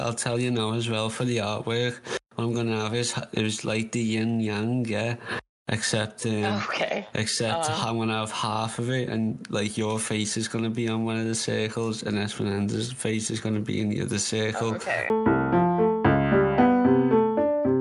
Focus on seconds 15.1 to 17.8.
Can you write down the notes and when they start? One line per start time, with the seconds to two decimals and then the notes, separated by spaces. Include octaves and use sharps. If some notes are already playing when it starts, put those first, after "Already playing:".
Already playing: A3
15.26 C2
15.52 F3
15.78 A3
16.05 C#2
16.32 G3
16.58 B3
16.85 C3
17.11 A3
17.37 D4
17.65 C3